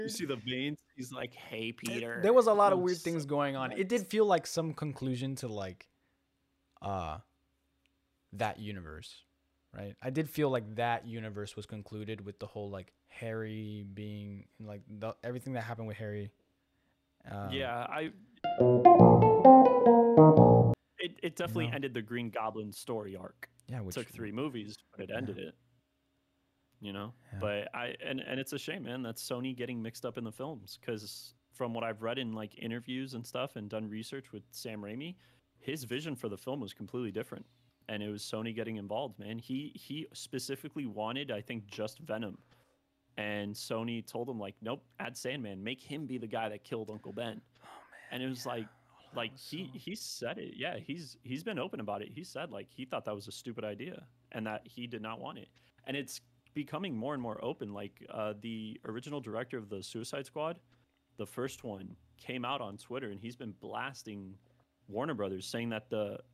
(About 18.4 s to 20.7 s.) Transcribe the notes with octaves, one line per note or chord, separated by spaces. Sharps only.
F5
B2
F4
A#1
A4
C4
B4
A#3
D#3
A#1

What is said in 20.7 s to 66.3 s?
It, it definitely know? ended the Green Goblin story arc. yeah, which took three movies, but it ended it. You know, but I and and it's a shame, man. That's Sony getting mixed up in the films because from what I've read in like interviews and stuff and done research with Sam Raimi, his vision for the film was completely different, and it was Sony getting involved. Man, he he specifically wanted, I think, just Venom, and Sony told him like, nope, add Sandman, make him be the guy that killed Uncle Ben, and it was like like he he said it. Yeah he's he's been open about it. He said like he thought that was a stupid idea and that he did not want it. And it's becoming more and more open. Like uh, the original director of the suicide squad the first one came out on twitter and he's been blasting warner brothers saying that the